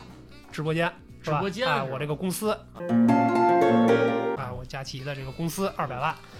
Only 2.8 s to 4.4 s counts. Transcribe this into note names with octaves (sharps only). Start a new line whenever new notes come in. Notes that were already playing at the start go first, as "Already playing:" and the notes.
Already playing: F3
A#2
C#4 F5 A5
F4
F5 A5
F3
A4 C#5
A#2
C#4 G4 A#4
F4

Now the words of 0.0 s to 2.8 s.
直播间，直播间啊，我这个公司啊。